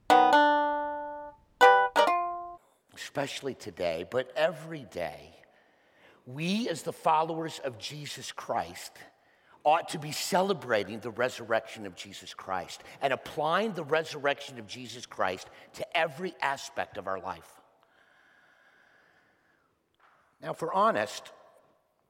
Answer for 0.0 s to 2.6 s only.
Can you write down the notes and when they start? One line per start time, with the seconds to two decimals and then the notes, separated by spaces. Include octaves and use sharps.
0.10 D#3 F#3 B3
0.33 D4
1.61 G3 G4 B4
1.96 G#3 A#4 D5
2.07 F4